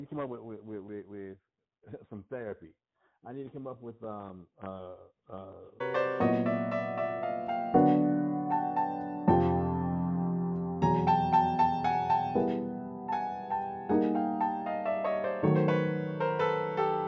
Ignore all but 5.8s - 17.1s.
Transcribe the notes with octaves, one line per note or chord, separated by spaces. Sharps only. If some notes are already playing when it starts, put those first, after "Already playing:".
Already playing: C3 F#4 A#4 B4 C#5
C5 D5
A#2 F#3 B3 E4 C#5 D#5
D5 E5
D5 E5
D5 E5
D#5 F5
F5 G5
D3 F#3 B3 D4 F#4
G5 A5
G5 A5
F2 C3 F3 G5 A5
E2 B2 F#3 G#5 A#5
G5 A5
G5 A5
G5 A5
F#5 G#5
G5 A5
G3 B3 E4 G#4 B4
A5
F#5 G#5
G5 A5
G3 A#3 D#4 G#4 F#5 G#5
F5 G5
G5 A5
D#5 F5
D5 E5
C#5 D#5
C5 D5
D#3 F#3 A3 C#5
C5
B4 C#5
A#4 C5
A4 B4
G4 A4